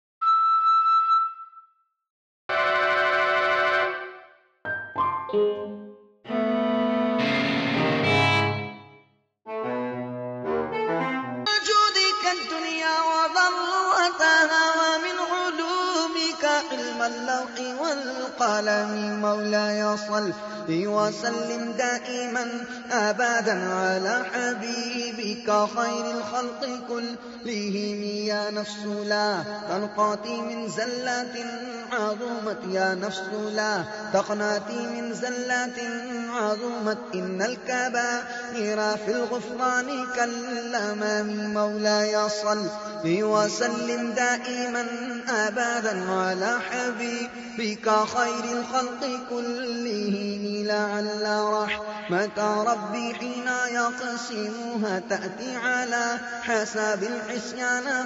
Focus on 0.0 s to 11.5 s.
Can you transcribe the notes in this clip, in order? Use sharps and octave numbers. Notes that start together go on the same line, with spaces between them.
E6
F#4 C5 D5 E5 F#5 G5
G6
A5 C6 D6
G#3 C4
A3 B3
D#2 C#3
D#3 G4
G#2 C#3 E4
A3
B2
B2
D#2
A4
E3
C4
B2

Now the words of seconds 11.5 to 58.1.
جودك الدنيا وضرتها ومن علومك علم اللوح والقلم. مولاي صل وسلم دائما أبدا على حبيبك خير الخلق كلهم. يا نفس لا تنقاتي من زلات عظمت. يا نفس لا تقناتي من زلات عظمت. إن الكبائر في الغفران كالأمام مولاي صل وسلم دائما أبدا على حبيبك خير الخلق كلهم لعل رحمة ربي حين يقسمها تأتي على حساب العصيان